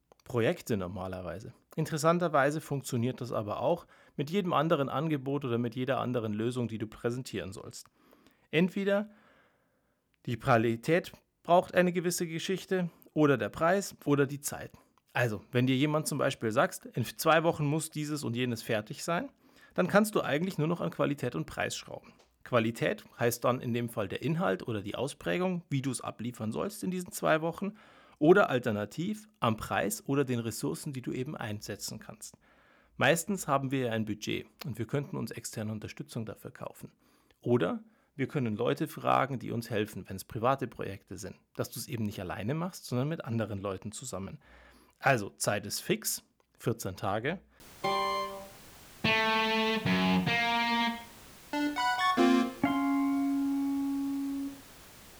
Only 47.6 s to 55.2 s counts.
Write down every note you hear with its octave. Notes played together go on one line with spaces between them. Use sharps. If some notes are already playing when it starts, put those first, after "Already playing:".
G3 D5 C6
A3
F#2
A#3
D4
F#5 B5 F#6
F#5 C#6 A6
A#3 C4 F4
C#4 F5 C6